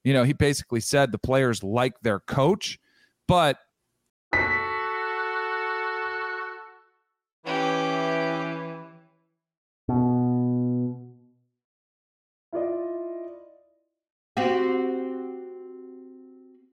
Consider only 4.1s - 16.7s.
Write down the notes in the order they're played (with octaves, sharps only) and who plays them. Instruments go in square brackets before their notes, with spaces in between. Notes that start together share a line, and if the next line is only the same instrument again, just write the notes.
[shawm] F#4 [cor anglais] A4 [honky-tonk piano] B6
[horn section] E3 [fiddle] C#4 G4
[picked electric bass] B2
[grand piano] E4 F4 D5 D#5
[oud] C4 F#4 G4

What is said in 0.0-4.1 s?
You know, he basically said the players like their coach, but